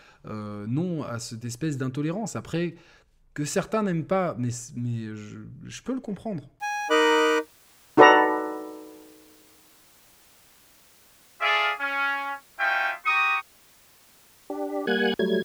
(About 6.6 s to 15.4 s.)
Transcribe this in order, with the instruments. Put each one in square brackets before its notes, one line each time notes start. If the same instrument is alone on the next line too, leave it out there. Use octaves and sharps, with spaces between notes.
[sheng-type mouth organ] G#5
D#4 A#4 D#5 B5 D6 F#6
[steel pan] D#4 F#4 A4 B4 D5 A#5
[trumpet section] F4 G#4 A4 D5 E5 F5
C#4
C#4 D#4 F4 F#4 E5 G5
F#4 G4 A#5 C#6 D#6
[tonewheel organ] D4 G4
G3 A#3 F#5 G#5 F#6 G#6
F#3 G3 A3 G#6